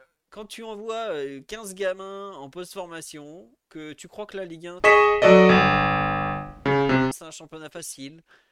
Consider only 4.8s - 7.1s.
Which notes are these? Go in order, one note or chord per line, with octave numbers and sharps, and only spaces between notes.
G#4 D#5 C#6 B6 E7
F#3 F#4 A4 D5 D#5
G1
C#3
C3